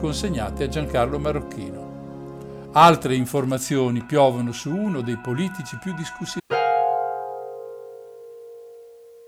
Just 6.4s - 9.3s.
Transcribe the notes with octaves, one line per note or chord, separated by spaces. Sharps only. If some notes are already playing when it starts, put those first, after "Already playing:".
G#4 A#4 C5 F5 F#5 G#5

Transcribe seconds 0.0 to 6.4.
consegnate a Giancarlo Marocchino. Altre informazioni piovono su uno dei politici più discussi